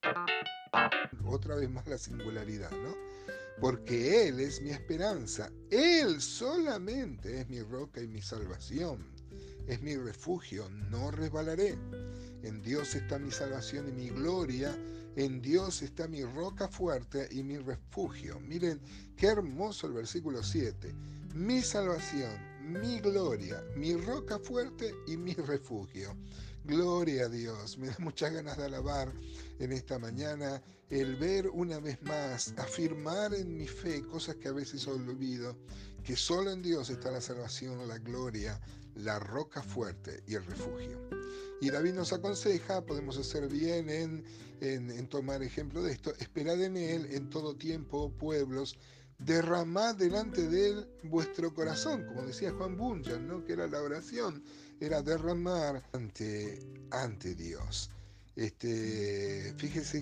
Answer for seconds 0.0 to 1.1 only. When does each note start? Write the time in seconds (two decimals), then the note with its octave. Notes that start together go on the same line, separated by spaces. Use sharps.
0.03 C2 G3 D#4 F4 C5
0.16 F3
0.28 F#4 A4 F5
0.46 F#5
0.74 G2 A#2 D3 A#3 A4
0.92 D4 D#4 F4 F#4 C5 C#5